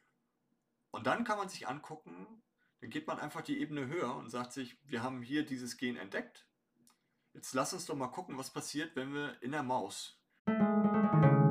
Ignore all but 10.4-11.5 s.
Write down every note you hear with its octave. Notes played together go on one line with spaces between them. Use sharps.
A3
G#3
G#3
A3
G#3
D#3
C#3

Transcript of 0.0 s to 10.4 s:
Und dann kann man sich angucken, dann geht man einfach die Ebene höher und sagt sich, wir haben hier dieses Gen entdeckt. Jetzt lass uns doch mal gucken, was passiert, wenn wir in der Maus